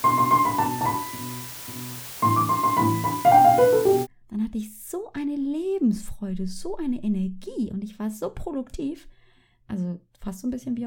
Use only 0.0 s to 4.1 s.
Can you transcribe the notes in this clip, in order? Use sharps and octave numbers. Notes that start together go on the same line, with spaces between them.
B2 C6
C6
C6
B5
B2 A5
A5
B5
B2
B2
A2 E3 C6
D6
C6
C6
A2 E3 B5
B5
F5
B2 G5
F5
B4
A4
B2 G4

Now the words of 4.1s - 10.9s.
dann hatte ich so eine Lebensfreude, so eine Energie und ich war so produktiv, also fast so ein bisschen wie